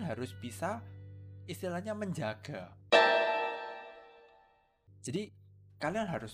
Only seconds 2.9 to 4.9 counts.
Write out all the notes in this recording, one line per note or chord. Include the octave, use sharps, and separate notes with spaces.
A#4 E5 G5 A5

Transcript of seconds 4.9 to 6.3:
Jadi kalian harus